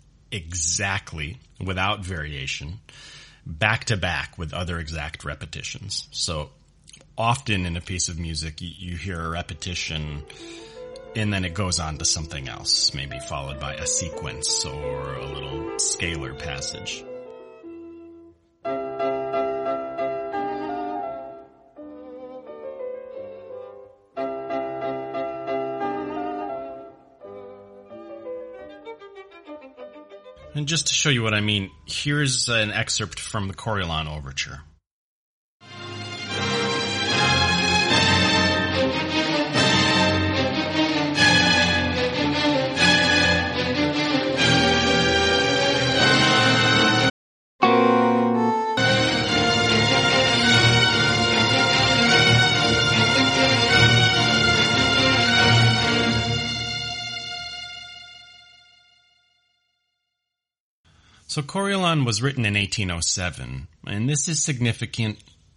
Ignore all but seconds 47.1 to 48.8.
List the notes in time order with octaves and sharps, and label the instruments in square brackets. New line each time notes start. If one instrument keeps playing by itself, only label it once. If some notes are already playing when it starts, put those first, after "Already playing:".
[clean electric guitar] A#2 A#3 F#4 [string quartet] C4 A#4 B4
[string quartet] A4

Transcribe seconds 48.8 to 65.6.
So Coriolan was written in 1807, and this is significant